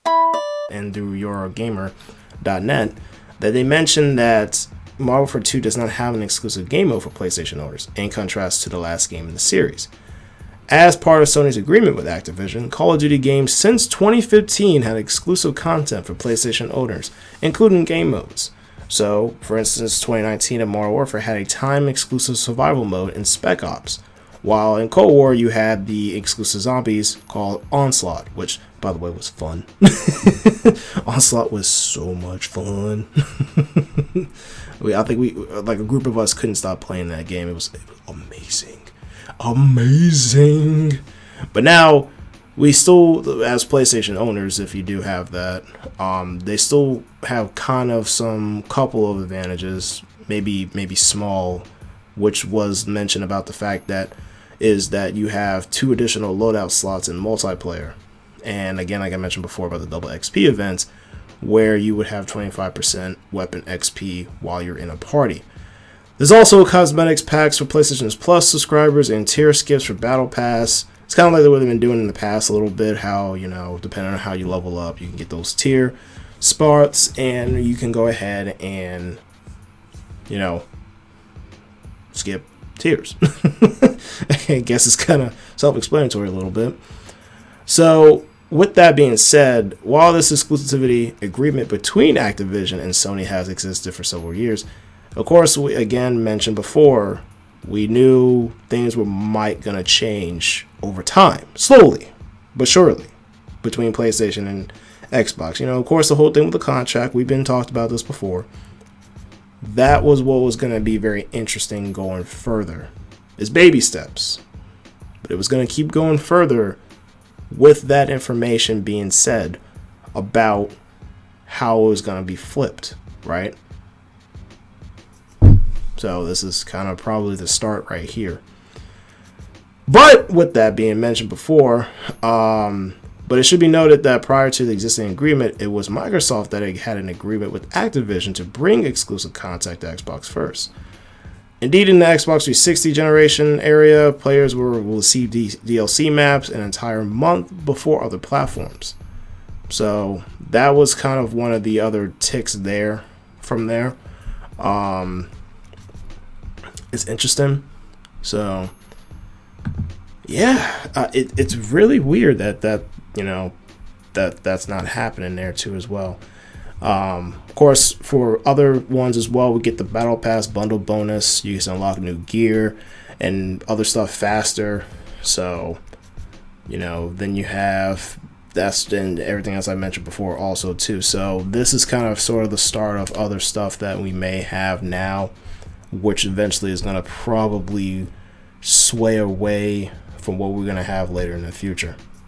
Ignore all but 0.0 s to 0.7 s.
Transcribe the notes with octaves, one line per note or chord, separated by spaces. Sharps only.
E4 B5
D5